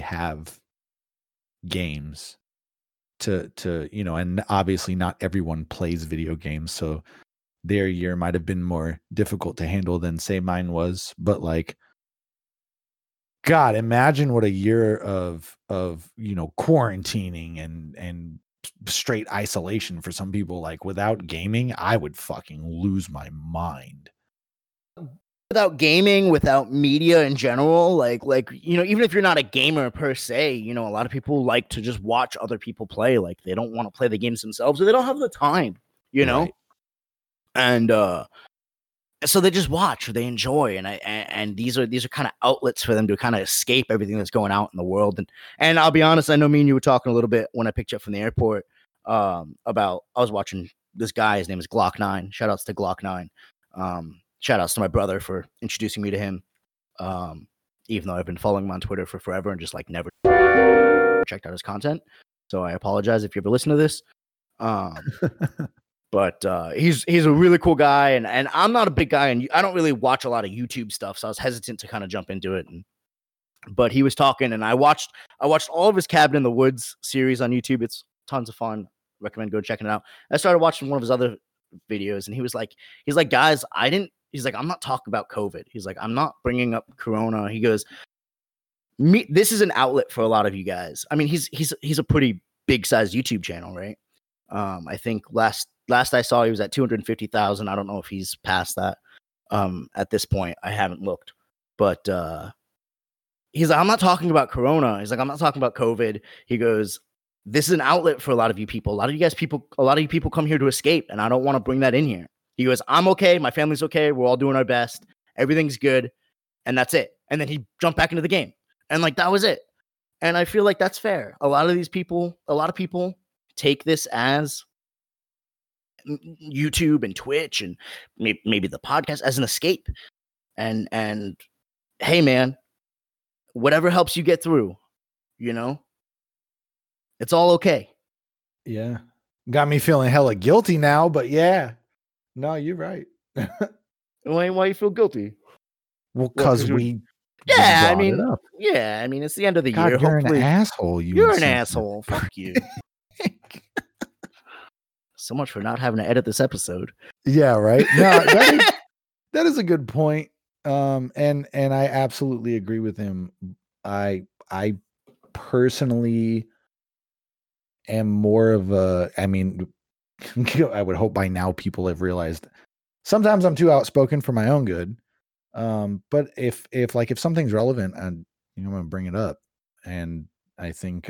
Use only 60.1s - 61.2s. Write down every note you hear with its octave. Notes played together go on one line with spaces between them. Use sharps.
F#4 G4 B4 D5 F5
C4 A#4
D4